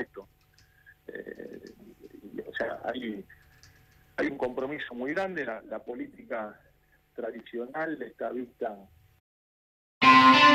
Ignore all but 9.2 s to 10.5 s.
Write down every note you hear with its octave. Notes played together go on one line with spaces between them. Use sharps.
C3 C6
D4